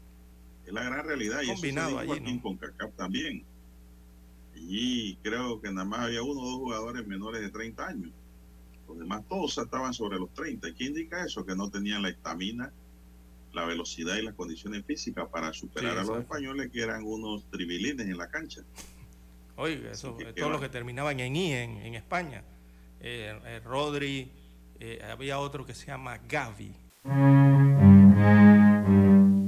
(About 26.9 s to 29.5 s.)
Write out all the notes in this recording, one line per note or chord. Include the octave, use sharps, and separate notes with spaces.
C#3
G2 G3
G#2 G#3
G2 G3